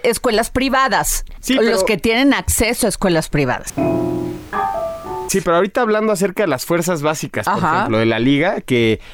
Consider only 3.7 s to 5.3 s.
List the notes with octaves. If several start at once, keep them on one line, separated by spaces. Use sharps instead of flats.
B1 F2 F4 E5 D#7
G5 A5 D6 D#6 G#6
E5
F#4 A5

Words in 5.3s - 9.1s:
Sí, pero ahorita hablando acerca de las fuerzas básicas, por Ajá. ejemplo, de la liga, que